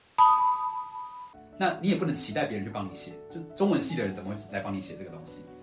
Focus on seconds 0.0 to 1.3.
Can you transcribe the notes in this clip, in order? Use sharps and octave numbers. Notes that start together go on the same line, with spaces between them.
A5 B5 D#6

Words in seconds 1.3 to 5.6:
那你也不能期待别人去帮你写。就中文系的人怎么会来帮你写这个东西？